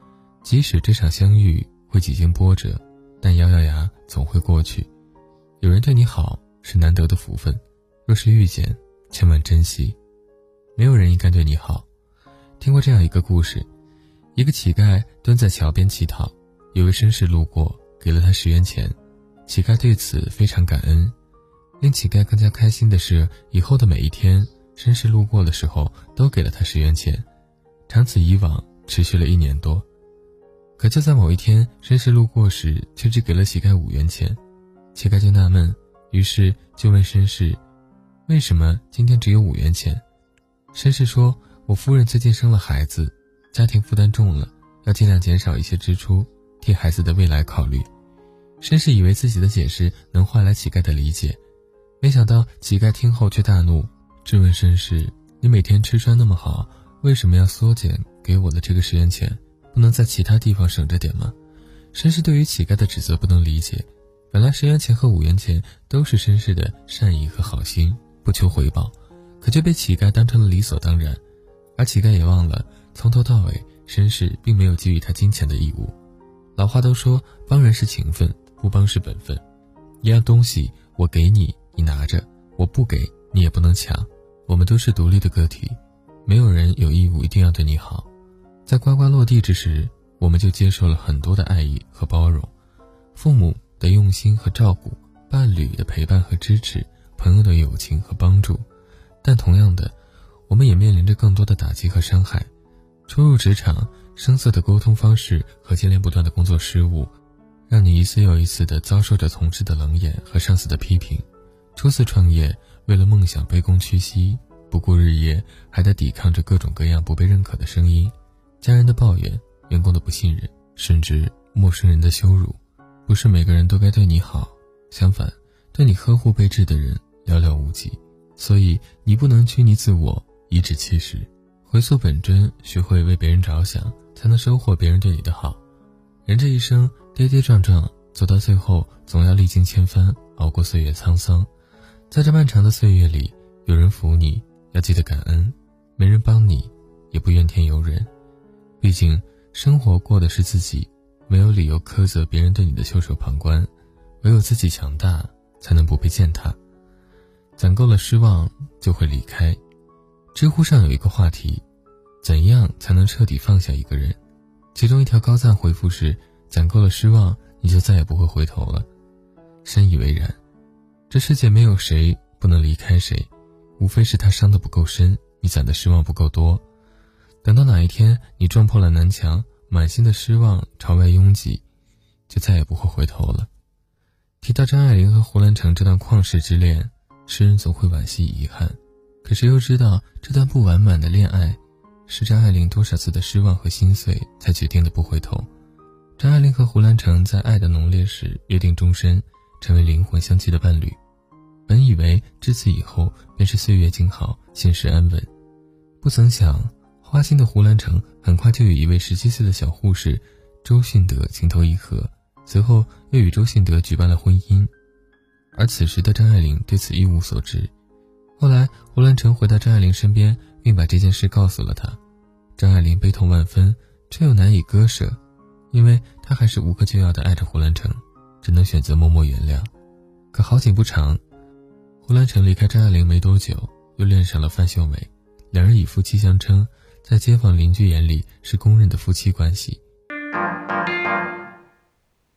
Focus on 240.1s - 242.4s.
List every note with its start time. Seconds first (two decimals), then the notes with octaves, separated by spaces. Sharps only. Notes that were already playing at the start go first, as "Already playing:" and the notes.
Already playing: D4
240.33 G2 F3 A#3
240.69 G2 F3 A#3
240.87 F4
241.05 G2 F3 A#3